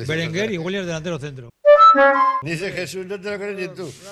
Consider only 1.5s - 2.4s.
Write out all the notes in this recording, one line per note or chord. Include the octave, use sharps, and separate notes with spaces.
D5
E6
C#4
C6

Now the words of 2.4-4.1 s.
Dice Jesús, no te lo crees ni tú.